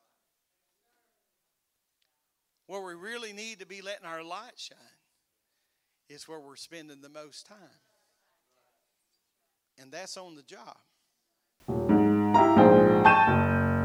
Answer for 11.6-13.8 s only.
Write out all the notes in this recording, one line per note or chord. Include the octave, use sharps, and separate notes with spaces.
D#1
G#2
E4 G4 F5 A#5
A#1 G#2 F3 G#4 C5 G5
G5 A5 C#6 G6 D#7 E7
F#1